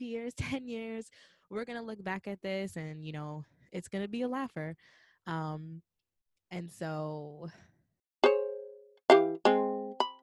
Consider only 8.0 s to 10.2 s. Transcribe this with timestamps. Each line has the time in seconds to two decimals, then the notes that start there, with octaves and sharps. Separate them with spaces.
8.24 G#4 C5 C#5
9.10 E3 G4 F5
9.45 G#3 C4
10.00 B5